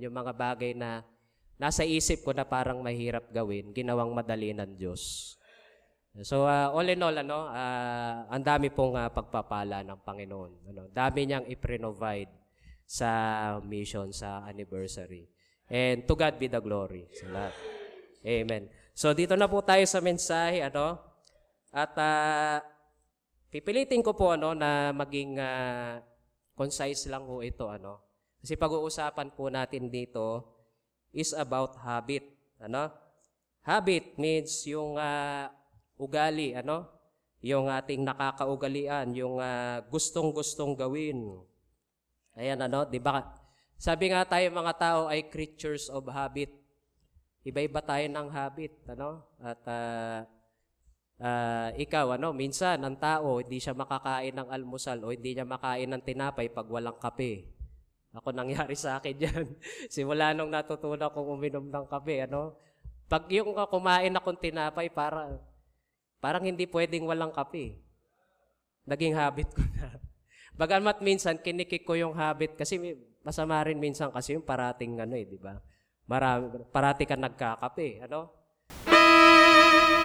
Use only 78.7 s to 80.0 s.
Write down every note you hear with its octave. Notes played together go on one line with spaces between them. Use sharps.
E4 D#5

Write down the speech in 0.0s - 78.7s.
yung mga bagay na nasa isip ko na parang mahirap gawin, ginawang madali ng Diyos. So uh, all in all ano, ah, ang dami pong ah, pagpapala ng Panginoon. Ano, dami niyang i-provide sa mission sa anniversary. And to God be the glory sa lahat. Amen. So dito na po tayo sa mensahe ano. At ah, pipilitin ko po ano na maging ah, concise lang po ito ano. Kasi pag-uusapan po natin dito is about habit, ano? Habit means yung ah, ugali, ano? yung ating nakakaugalian, yung ah, gustong-gustong gawin. Ayan ano, di ba? Sabi nga tayo mga tao ay creatures of habit. Iba-iba tayo ng habit, ano? At ah, ah, ikaw, ano, minsan ang tao hindi siya makakain ng almusal o hindi niya makain ng tinapay pag walang kape. Ako nangyari sa akin yan. Simula nung natutunan kong uminom ng kape, ano? Pag yung kumain akong tinapay, para, parang hindi pwedeng walang kape. Naging habit ko na. Bagamat minsan, kinikik ko yung habit kasi masama rin minsan kasi yung parating ano eh, di ba? Marami, parati ka nagkakape, ano?